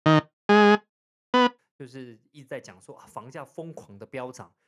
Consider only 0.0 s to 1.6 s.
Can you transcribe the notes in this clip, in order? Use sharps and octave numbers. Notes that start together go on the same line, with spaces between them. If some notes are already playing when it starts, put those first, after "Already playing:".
D#3
G#3
B3